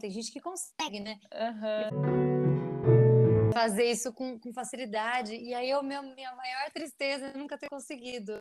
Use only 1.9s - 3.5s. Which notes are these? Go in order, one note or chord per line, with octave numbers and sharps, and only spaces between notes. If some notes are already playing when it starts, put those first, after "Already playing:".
Already playing: D3 F#3 B3 F#4
B3 F#4
C#3 E3
B2 A3 D4 A4
A2 E3
A2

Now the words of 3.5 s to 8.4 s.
Fazer isso com, com, facilidade. E aí, eu, meu, minha maior tristeza é nunca ter conseguido.